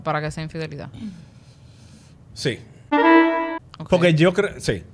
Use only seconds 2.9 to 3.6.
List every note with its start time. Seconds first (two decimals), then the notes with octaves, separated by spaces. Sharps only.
2.92 D4
2.97 A#4
3.03 E4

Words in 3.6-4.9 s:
Porque yo creo, sí.